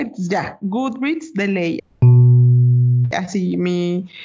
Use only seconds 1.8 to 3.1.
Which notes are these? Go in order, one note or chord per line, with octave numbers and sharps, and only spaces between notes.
B2